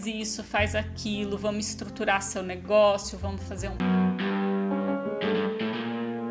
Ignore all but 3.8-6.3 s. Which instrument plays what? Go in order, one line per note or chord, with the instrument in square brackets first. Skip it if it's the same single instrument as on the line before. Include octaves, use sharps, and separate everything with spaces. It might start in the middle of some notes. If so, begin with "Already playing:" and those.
Already playing: [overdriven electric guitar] F#2 [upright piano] B3
[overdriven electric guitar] G2
[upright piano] C#4
C#4
G#3
[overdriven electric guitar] G2 [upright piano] A3
[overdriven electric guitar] G2
A2
A#2